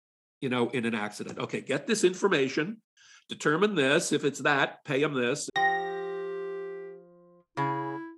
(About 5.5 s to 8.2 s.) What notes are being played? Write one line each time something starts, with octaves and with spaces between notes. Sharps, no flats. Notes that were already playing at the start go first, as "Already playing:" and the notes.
F3 G4 G5 A#6
C#3 E4 G#4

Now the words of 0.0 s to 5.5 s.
you know, in an accident. Okay, get this information, determine this. If it's that, pay them this.